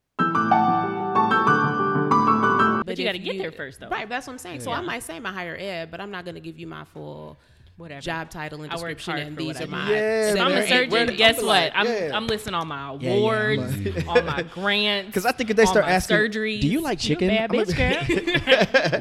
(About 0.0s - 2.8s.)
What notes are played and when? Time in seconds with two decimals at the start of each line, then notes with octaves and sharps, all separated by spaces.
0.19 E3 E6 G6
0.35 A2 D6 F#6
0.51 A2 F#5 A5
0.68 E3
0.83 G3
1.00 G3
1.15 A2 A5 C#6
1.31 A2 E6 G6
1.47 D3 D6 F#6
1.64 D3
1.79 G3
1.95 D3
2.10 A2 B5 D6
2.27 A2 C#6 E6
2.42 G3 D6 F#6
2.59 A2 E6 G6